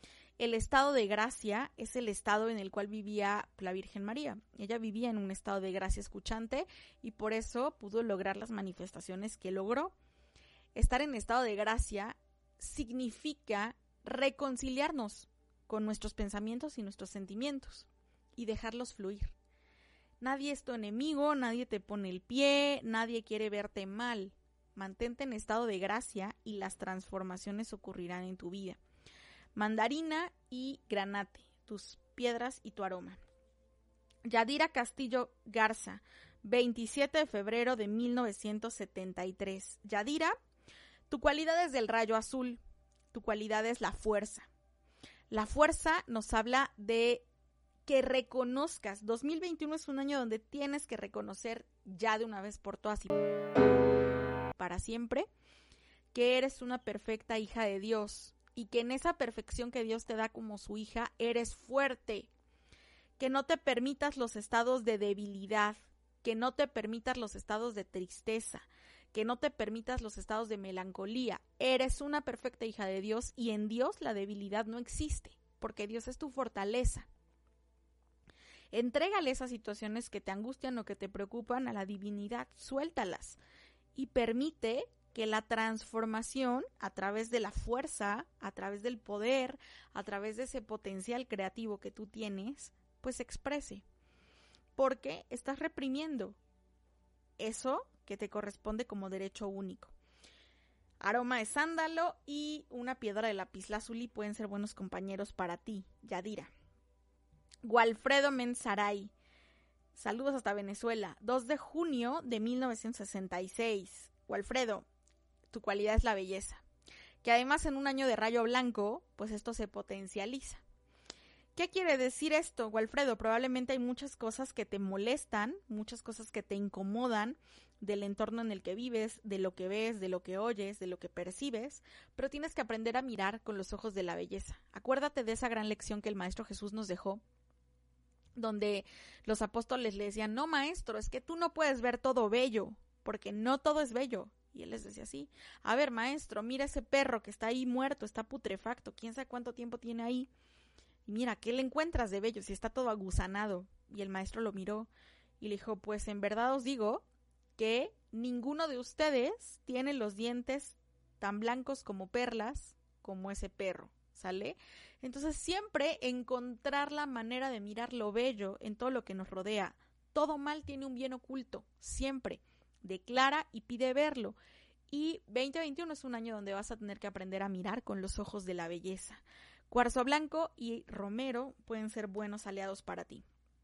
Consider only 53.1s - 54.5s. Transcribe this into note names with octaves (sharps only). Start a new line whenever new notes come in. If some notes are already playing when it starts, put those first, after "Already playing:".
Already playing: D3 G#3 D4
E2 C3 G#3 B3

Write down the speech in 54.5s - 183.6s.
para siempre que eres una perfecta hija de Dios y que en esa perfección que Dios te da como su hija eres fuerte. Que no te permitas los estados de debilidad, que no te permitas los estados de tristeza, que no te permitas los estados de melancolía. Eres una perfecta hija de Dios y en Dios la debilidad no existe, porque Dios es tu fortaleza. Entrégale esas situaciones que te angustian o que te preocupan a la divinidad, suéltalas y permite que la transformación a través de la fuerza, a través del poder, a través de ese potencial creativo que tú tienes, pues se exprese. Porque estás reprimiendo eso que te corresponde como derecho único. Aroma de sándalo y una piedra de lapislázuli pueden ser buenos compañeros para ti, Yadira. Gualfredo Mensaray. Saludos hasta Venezuela. 2 de junio de 1966. Gualfredo, tu cualidad es la belleza. Que además en un año de rayo blanco, pues esto se potencializa. ¿Qué quiere decir esto, Walfredo? Probablemente hay muchas cosas que te molestan, muchas cosas que te incomodan del entorno en el que vives, de lo que ves, de lo que oyes, de lo que percibes, pero tienes que aprender a mirar con los ojos de la belleza. Acuérdate de esa gran lección que el Maestro Jesús nos dejó, donde los apóstoles le decían, no, Maestro, es que tú no puedes ver todo bello, porque no todo es bello. Y él les decía así, a ver, Maestro, mira ese perro que está ahí muerto, está putrefacto, quién sabe cuánto tiempo tiene ahí y mira, ¿qué le encuentras de bello si está todo agusanado? Y el maestro lo miró y le dijo, pues en verdad os digo que ninguno de ustedes tiene los dientes tan blancos como perlas como ese perro, ¿sale? Entonces siempre encontrar la manera de mirar lo bello en todo lo que nos rodea. Todo mal tiene un bien oculto, siempre. Declara y pide verlo. Y 2021 es un año donde vas a tener que aprender a mirar con los ojos de la belleza. Cuarzo Blanco y Romero pueden ser buenos aliados para ti.